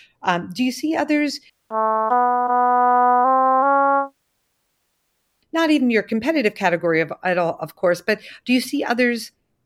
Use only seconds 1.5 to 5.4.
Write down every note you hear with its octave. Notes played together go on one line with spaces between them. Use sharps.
A3
B3
B3
C4
C#4